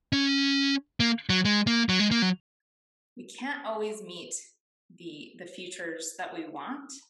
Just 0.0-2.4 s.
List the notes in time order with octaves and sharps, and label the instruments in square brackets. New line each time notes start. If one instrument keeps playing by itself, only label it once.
[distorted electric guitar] C#4
A#3
F#3
G#3
A#3
F#3
G#3
A#3
F#3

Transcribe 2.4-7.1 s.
we can't always meet the, the futures that we want,